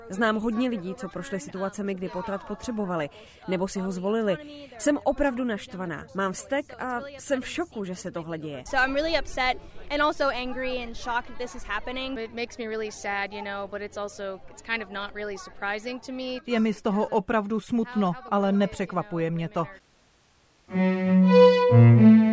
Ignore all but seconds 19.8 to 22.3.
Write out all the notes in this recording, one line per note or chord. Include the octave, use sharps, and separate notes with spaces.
F#3
B4
A#2
A3